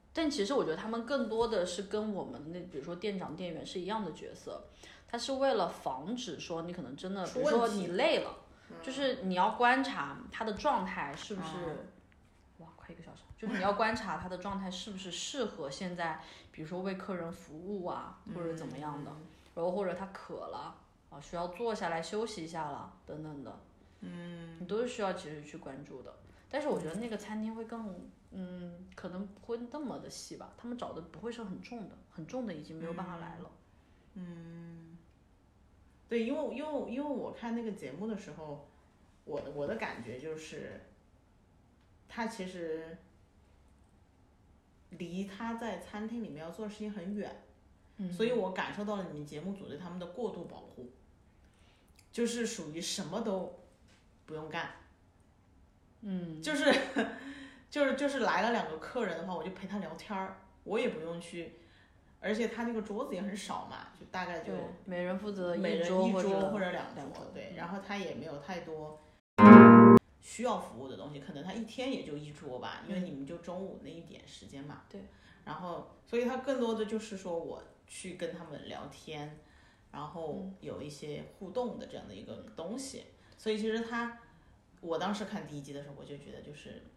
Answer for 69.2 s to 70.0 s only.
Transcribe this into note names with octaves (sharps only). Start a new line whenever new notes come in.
G#2
A#2
G2